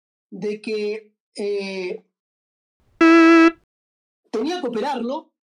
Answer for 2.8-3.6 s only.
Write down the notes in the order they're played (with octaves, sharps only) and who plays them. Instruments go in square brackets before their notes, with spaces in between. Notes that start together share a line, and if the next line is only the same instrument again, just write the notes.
[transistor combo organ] E4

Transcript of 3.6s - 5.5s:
tenía que operarlo